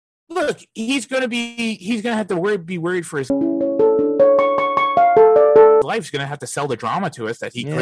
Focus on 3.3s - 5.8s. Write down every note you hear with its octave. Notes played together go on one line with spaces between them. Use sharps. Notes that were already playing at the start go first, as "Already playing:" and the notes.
Already playing: C#4
E4
C#5
A4
D4
C#5
C#6
C#6
C#6
F5
A4
D5
A4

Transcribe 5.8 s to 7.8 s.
life. He's going to have to sell the drama to us that he Yeah.